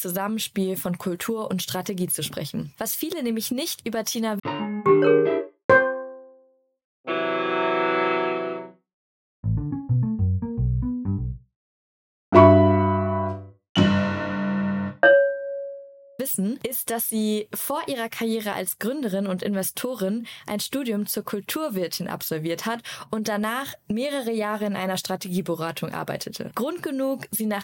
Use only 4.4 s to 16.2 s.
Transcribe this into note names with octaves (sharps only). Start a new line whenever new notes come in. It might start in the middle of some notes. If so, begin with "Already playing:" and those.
D3 C#5 A#5
G#3
D#3 D4 G4
G#4 A#4 C#5
D4 E4 E5
C5
C3 E3 F#3
A1
D3
C#4
B2
A3
F#2
A#3
B1
B3
G2
B1
G2 F#4 E5 B5 C#6
F#1 G2 F#7
C#5